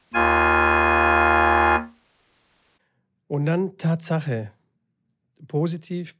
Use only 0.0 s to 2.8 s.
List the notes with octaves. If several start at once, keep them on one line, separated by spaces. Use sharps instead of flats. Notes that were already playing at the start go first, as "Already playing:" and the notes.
D#2 F4 G#5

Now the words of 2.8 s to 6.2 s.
Und dann Tatsache, positiv,